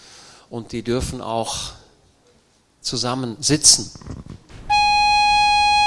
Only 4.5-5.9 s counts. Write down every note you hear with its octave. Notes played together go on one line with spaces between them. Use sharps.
G#5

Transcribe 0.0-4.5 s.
und die dürfen auch zusammen sitzen.